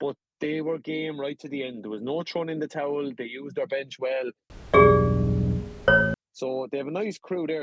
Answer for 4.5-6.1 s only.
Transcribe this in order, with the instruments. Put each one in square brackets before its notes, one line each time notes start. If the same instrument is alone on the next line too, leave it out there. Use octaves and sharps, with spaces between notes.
[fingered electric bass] B1 E2 G2 [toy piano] G4 G#4 D5
[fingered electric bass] A1 [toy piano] C#5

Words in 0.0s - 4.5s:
they were game right to the end. There was no throwing in the towel. They used their bench well.